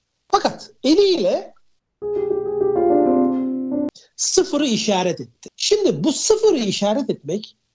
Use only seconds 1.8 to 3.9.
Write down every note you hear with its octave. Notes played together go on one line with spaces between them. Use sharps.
G#4
G4
G4
G#4
G4
F4
D4
C4
D4